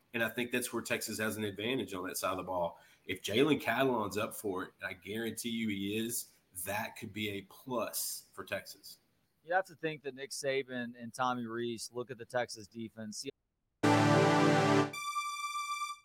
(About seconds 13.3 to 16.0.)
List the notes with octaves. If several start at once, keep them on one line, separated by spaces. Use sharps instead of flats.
A2 D3 E3 D4 G4
D6